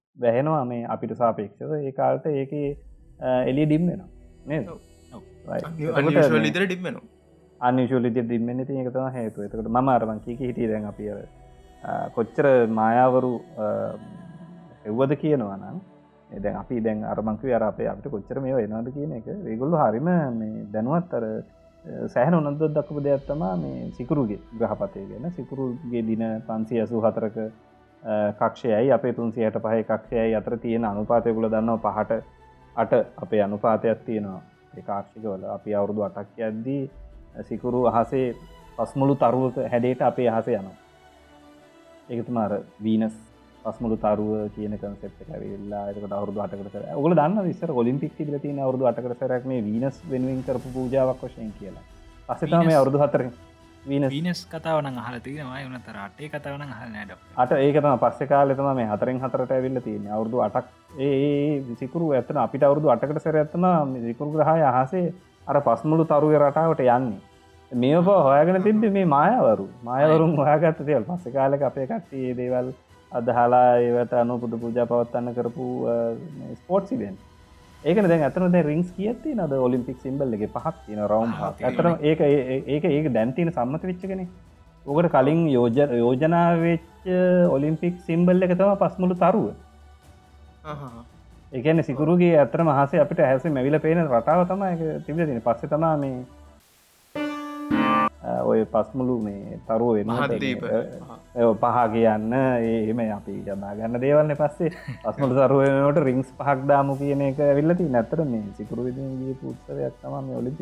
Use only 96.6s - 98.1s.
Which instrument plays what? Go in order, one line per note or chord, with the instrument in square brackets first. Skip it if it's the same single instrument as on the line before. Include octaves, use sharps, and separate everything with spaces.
[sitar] D4 [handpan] C#5
[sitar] A#2 D3 [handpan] A3 C4 D#4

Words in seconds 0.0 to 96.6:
වැහෙනවා මේ අපිට සාපේක්ෂව. ඒ කාල්ට ඒක එලි ඩිම්මෙනවා නේද? ලිතර ඩිම්මෙනවා අනිශුලිති දිම්මෙන ති එකතම හේතු එතකට ම අරමන් කීක හිටිය දැන් අපිය කොච්චර මායාවරු එව්වද කියනවා නම් දැන් අපි දැන් අරමංකව අර අපේ අපට කොච්චර මේ වෙනද කියන එක රේගොල්ලු හරිම මේ දැනුවත් අර සෑහන උනන්ද දක්පු දෙයක්ත්තමා මේ සිකුරුගේ ග්‍රහපතය ගැන. සිකුරුගේ දින පන්සි ඇසු හතරක කක්ෂයයි අපේ තුන්සියට පහ කක්ෂයයි අතර තියෙන අනුපාතයකුල දන්නවා පහට අට අපේ අනුපාතයක් තියෙනවා. ඒකාක්ෂිකවල අපි අවුරුදු අටක් යද්දී සිකුරු අහසේ පස්මුළු තරුවක හැඩේට අපේ අහස යනවා. ඒකතුමාර වීනස් පස්මුළු තරුව කියන කන්සෙප් ඇවිල්ලා එකට අවුරදු අටකට කර ඔගල දන්න විස්සර ඔලිම්පික් තිබල තින අවුරදු අටකට සරක් මේ වීනස් වෙනුවෙන් කරපු පූජාවක් වශයෙන් කියලා? අසතා මේ අවුරදු හතර වීනස් කතාවන හලතිනවා වනත රටේ කතාවන හල නෑඩ අට ඒකතම පස්ස කාලෙතම මේ හතරෙන් හතරට ඇවිල්ල තියෙන අවුරදු අටක් ඒ විසිකුරු ඇතන අපිට අවුරදු අටකට සැර ඇත්තම සිකුරු ග්‍රහය අහසේ අර පස්මුළු තරුව රටාවට යන්නේ. මේප හොයාගෙන තිබ්බ මේ මායවරු. මායවරුම් හොයාගත්ත තේල් පස්ස කාලක අපේ කට්ටේ දේවල් අදහලා ඒවට අනු පුද පූජා පවත්වන්න කරපු ස්පෝට්සිබෙන් ඒකන දැන් ඇතන දැ රිංස් කියති නද ඔලිම්පික් සිම්බල් එක පහත් තින රවම් ඇතන ඒක ඒක ඒක දැන්තින සම්මත වෙච්චගෙන ඕකට කලින් යෝජ යෝජනාවෙච්ච ඔලිම්පික් සිම්බල් එක තම පස්මුළු තරුව. ඒකන සිකුරුගේ ඇතර මහසේ අපිට හැස මැවිල පේන රටාව තම තිබ තින පස්ස තමා මේ